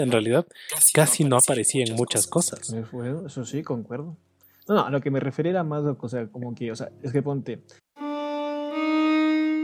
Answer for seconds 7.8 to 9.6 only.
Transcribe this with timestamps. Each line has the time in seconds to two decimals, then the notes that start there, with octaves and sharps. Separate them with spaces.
7.99 D4
8.73 D#4